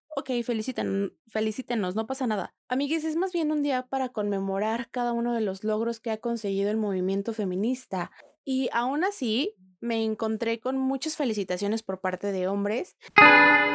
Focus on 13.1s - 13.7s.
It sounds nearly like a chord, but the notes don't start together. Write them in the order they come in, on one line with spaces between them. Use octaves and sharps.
G#4 D4 B4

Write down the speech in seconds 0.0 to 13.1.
ok, feliciten, felicítenos, no pasa nada. Amigues, es más bien un día para conmemorar cada uno de los logros que ha conseguido el movimiento feminista. Y aún así, me encontré con muchas felicitaciones por parte de hombres.